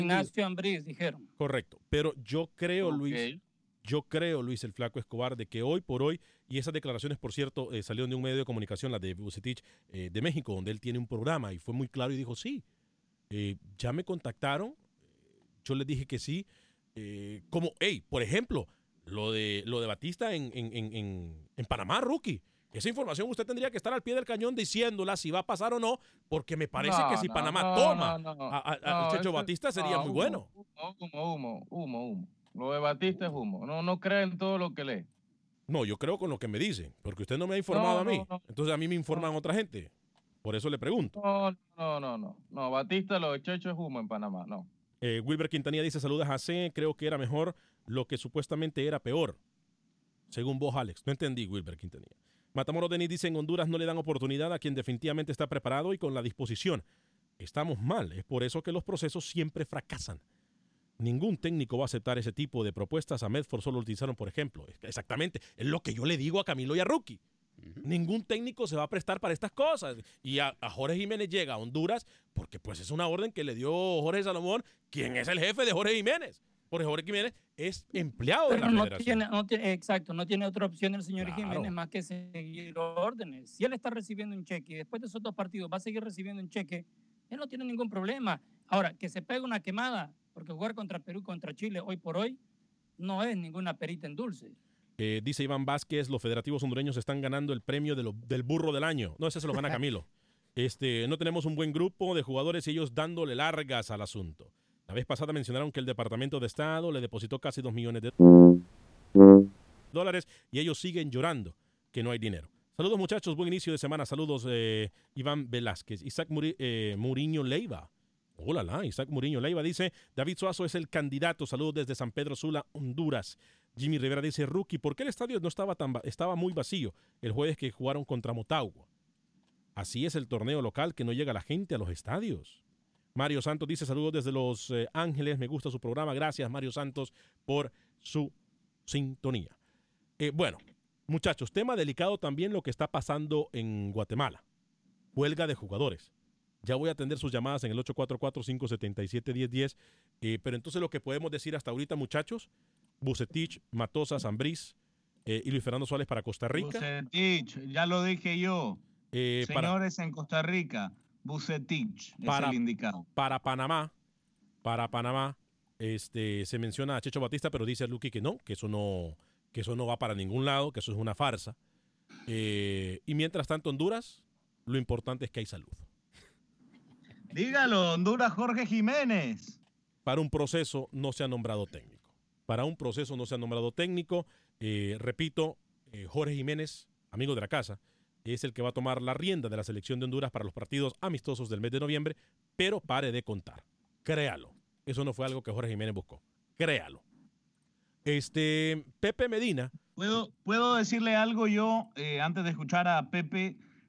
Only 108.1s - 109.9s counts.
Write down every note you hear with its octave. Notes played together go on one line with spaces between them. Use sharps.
F2
G2